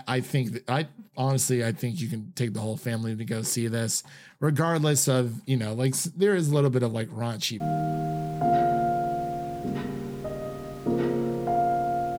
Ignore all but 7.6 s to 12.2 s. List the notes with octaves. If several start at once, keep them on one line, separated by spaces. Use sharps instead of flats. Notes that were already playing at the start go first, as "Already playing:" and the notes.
Already playing: D#3 G3 A#3 F5
C#3 F3 A#3 F5
C#3 G3 A#3
D#5
C#3 F3 A#3
F5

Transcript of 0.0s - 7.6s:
I think I honestly, I think you can take the whole family to go see this, regardless of, you know, like there is a little bit of like raunchy